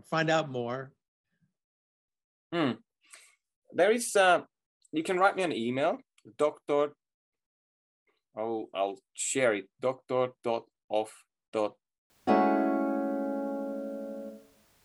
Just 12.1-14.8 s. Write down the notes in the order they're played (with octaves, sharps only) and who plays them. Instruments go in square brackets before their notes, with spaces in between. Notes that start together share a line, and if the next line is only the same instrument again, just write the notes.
[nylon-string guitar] G#3 A3 C#4 D#4 E4 F#4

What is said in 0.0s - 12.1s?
find out more? Hmm. There is, uh, you can write me an email, doctor, I'll, I'll share it, doctor dot of dot